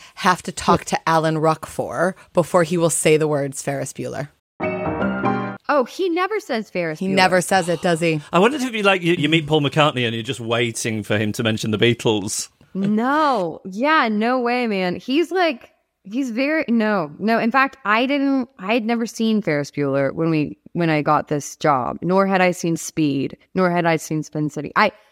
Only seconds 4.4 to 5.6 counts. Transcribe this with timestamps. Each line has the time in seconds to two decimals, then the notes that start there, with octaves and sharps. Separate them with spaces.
4.60 A1 F#3 F#4 D#5 C#7 E7
4.85 A#1 D#2 A#4
5.00 C2 G3 C4 C5 F6
5.23 B2 G3 D4 G#4 G5 C6